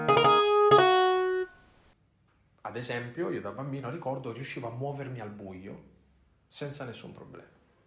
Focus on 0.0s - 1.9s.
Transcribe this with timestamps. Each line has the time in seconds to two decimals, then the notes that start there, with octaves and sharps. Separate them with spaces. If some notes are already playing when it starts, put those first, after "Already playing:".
Already playing: D#3 A#3
0.08 G#4
0.17 A#4
0.24 G#4
0.71 G#4
0.78 F#4